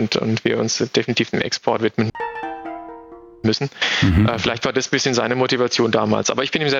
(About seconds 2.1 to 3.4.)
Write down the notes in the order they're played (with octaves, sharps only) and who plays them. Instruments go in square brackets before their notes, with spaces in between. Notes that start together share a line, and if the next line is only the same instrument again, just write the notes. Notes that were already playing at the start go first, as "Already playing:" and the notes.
[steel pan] A#5
A#4 A5
A5
E4 G5
E4 F5
A#4
F4